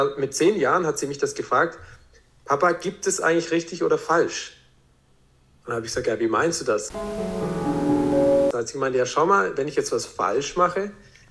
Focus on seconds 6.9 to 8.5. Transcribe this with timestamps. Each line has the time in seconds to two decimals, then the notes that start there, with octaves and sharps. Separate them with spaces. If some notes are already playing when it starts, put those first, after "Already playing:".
6.94 G#3 E5
7.18 F#3 A4
7.41 E3 A4
7.60 B2
7.65 C#3 D4
7.89 B2 D4
8.08 B2
8.12 C#3 C#5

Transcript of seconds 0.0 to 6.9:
mit zehn Jahren hat sie mich das gefragt, Papa, gibt es eigentlich richtig oder falsch? Und dann habe ich gesagt, ja, wie meinst du das?